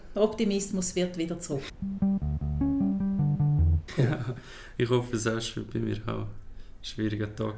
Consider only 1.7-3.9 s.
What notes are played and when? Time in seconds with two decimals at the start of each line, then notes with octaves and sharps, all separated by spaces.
1.82 G3
2.02 G3
2.22 D2
2.41 D2
2.61 C#4
2.81 G3
3.00 G3
3.19 D3
3.40 D3
3.58 E2